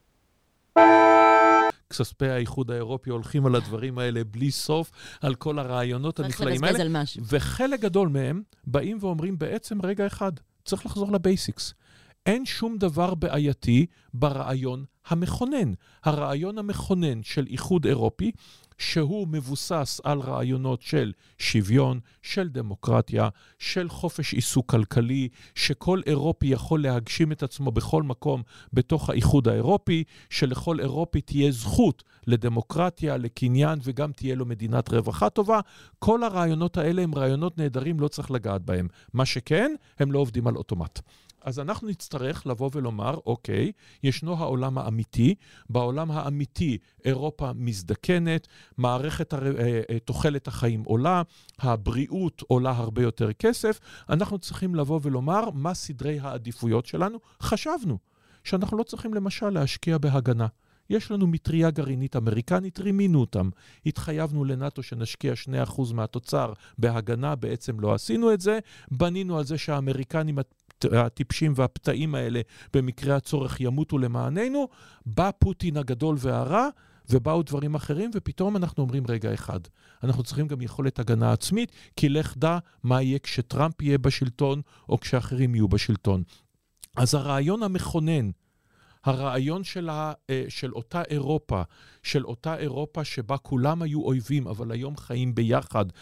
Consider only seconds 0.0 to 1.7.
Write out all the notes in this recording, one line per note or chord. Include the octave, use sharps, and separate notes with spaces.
E4 A4 G5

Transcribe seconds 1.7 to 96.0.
כספי האיחוד האירופי הולכים על הדברים האלה בלי סוף, על כל הרעיונות הנפלאים האלה. צריך לבזבז על משהו. וחלק גדול מהם באים ואומרים בעצם, רגע אחד, צריך לחזור לבייסיקס. אין שום דבר בעייתי ברעיון המכונן. הרעיון המכונן של איחוד אירופי, שהוא מבוסס על רעיונות של שוויון, של דמוקרטיה, של חופש עיסוק כלכלי, שכל אירופי יכול להגשים את עצמו בכל מקום בתוך האיחוד האירופי, שלכל אירופי תהיה זכות לדמוקרטיה, לקניין וגם תהיה לו מדינת רווחה טובה. כל הרעיונות האלה הם רעיונות נהדרים, לא צריך לגעת בהם. מה שכן, הם לא עובדים על אוטומט. אז אנחנו נצטרך לבוא ולומר, אוקיי, ישנו העולם האמיתי, בעולם האמיתי אירופה מזדקנת, מערכת הר... אה, אה, תוחלת החיים עולה, הבריאות עולה הרבה יותר כסף, אנחנו צריכים לבוא ולומר מה סדרי העדיפויות שלנו. חשבנו שאנחנו לא צריכים למשל להשקיע בהגנה. יש לנו מטריה גרעינית אמריקנית, רימינו אותם. התחייבנו לנאט"ו שנשקיע 2% מהתוצר בהגנה, בעצם לא עשינו את זה. בנינו על זה שהאמריקנים הטיפשים והפתאים האלה במקרה הצורך ימותו למעננו. בא פוטין הגדול והרע, ובאו דברים אחרים, ופתאום אנחנו אומרים, רגע אחד, אנחנו צריכים גם יכולת הגנה עצמית, כי לך דע מה יהיה כשטראמפ יהיה בשלטון, או כשאחרים יהיו בשלטון. אז הרעיון המכונן, הרעיון של, ה, של אותה אירופה, של אותה אירופה שבה כולם היו אויבים, אבל היום חיים ביחד